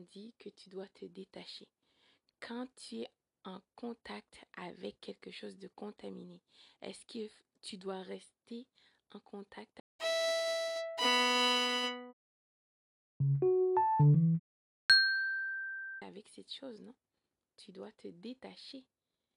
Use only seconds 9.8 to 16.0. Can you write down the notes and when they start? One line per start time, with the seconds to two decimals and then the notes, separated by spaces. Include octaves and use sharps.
10.01 E5
10.99 B3 B5
13.20 C#3
13.42 F#4
13.77 A5
14.00 D3
14.14 E3
14.90 G6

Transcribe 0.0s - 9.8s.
dit que tu dois te détacher. Quand tu es en contact avec quelque chose de contaminé, est-ce que tu dois rester en contact